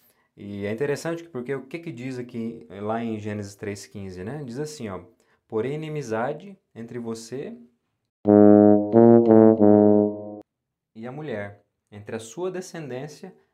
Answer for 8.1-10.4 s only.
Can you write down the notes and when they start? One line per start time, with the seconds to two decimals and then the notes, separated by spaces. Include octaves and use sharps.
8.27 G#2
8.94 A#2
9.27 A2
9.60 G#2